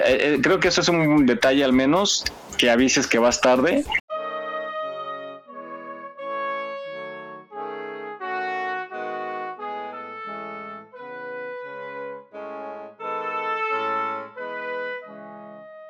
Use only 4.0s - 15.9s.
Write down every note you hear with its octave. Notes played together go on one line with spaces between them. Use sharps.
D#3 A3 C#4 D#5
C#3 F#3 C#4
E3 G#3 B3 C#5
E3 A3 C#4 C#5
D#3 F#3 A3
D#3 A3 C#4 G#4
D#3 A3 C#4 F#4
D#3 G#3 B3 F#4
A2 G#3 B3 G#4
A4
A2 E3 G#3 C#4
C#3 E3 B3 B4
C#3 G#3 C#4
A2 G#3 C#4
D#3 G#3 B3 A4
A2 G#3 C#4
E3 G#3 B3 B4
C#3 E3 G#3 C#4 D#5